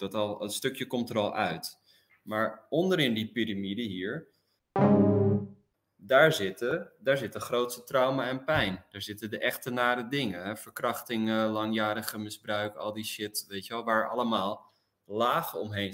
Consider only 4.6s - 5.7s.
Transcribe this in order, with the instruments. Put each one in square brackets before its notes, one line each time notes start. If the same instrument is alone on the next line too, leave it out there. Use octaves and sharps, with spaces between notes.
[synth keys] G3
C#3
G#3
G#2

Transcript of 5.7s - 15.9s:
daar zitten, daar zitten grootste trauma en pijn. Daar zitten de echte nare dingen. Hè? Verkrachtingen, langjarige misbruik, al die shit, weet je wel, waar allemaal lagen omheen